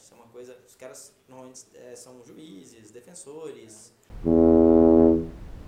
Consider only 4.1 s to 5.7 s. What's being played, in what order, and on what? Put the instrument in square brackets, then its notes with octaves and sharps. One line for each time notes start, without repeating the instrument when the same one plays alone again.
[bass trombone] E2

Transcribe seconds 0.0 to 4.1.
Isso é uma coisa. Os caras normalmente é, são juízes, defensores,